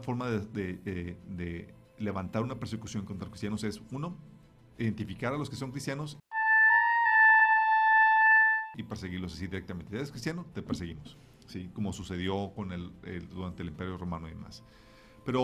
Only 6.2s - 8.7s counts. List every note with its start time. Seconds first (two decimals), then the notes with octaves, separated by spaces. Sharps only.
6.34 A5
6.70 A#5
7.06 A5
7.41 A5